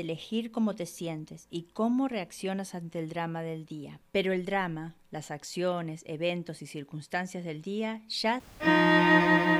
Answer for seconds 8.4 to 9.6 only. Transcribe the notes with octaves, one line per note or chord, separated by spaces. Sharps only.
F3 D#4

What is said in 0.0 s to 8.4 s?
de elegir cómo te sientes y cómo reaccionas ante el drama del día. Pero el drama, las acciones, eventos y circunstancias del día ya